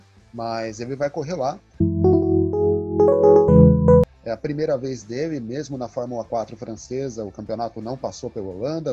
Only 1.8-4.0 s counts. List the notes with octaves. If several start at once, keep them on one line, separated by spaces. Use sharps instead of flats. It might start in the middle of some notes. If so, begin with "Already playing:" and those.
Already playing: F#2 E3 G#3 E4
F#4
E4
F#4
G#4
G#4
C#5
B4
G#4
G#4
E2 C#3 E3 G#3 B4
B4